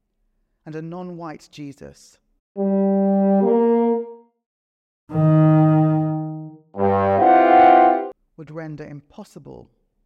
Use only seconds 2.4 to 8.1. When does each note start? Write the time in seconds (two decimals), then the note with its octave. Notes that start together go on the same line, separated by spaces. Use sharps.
2.58 G3
3.43 A#3
5.12 D#3
6.77 G2
7.18 C4 E4 F4 G4 B4 F#5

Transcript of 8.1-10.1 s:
would render impossible